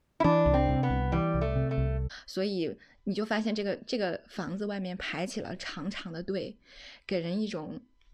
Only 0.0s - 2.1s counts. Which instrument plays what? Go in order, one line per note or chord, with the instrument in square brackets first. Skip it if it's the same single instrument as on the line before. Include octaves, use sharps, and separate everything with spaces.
[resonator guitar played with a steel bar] E4
[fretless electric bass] E3 [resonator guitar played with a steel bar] D4
[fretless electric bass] C2
[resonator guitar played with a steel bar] C4
[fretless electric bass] C3
[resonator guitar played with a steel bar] B3
[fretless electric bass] C2
[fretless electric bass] E3 [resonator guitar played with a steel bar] G3
[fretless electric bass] C2
[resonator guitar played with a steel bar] A3
[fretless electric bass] C3
[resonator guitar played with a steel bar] A3
[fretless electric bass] C2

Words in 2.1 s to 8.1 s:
所以你就发现这个这个房子外面排起了长长的队，给人一种